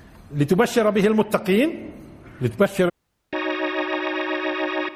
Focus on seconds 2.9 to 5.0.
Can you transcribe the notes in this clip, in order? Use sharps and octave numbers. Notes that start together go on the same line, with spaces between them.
D#4 F#4 C#5 D#5 G#5 A#5